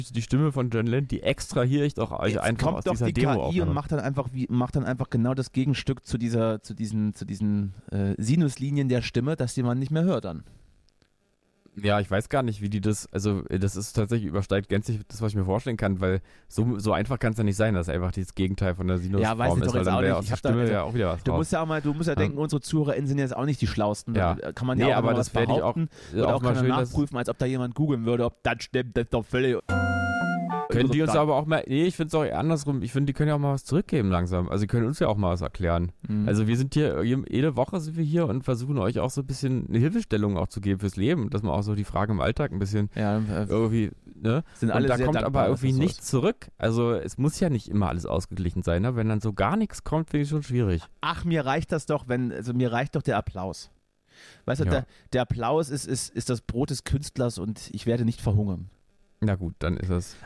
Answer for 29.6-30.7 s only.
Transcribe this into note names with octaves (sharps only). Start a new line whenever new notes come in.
F#2 G3 B3 C4 F5 F6
F3
A4 F#5 A5 D6